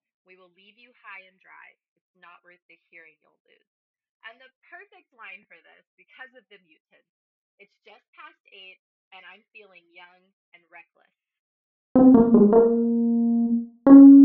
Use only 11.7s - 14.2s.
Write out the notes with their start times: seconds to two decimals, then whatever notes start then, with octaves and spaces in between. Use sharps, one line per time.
11.96 C4
12.14 A#3
12.34 G#3
12.52 A#3
13.87 C#4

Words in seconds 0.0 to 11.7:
We will leave you high and dry. It's not worth the hearing you'll lose. And the perfect line for this, because of the mutants, it's just past eight, and I'm feeling young and reckless.